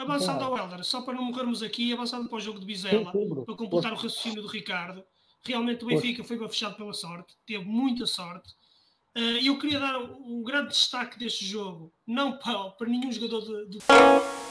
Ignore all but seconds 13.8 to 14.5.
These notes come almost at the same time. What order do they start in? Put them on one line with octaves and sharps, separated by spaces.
C#4 A#3 B3 E3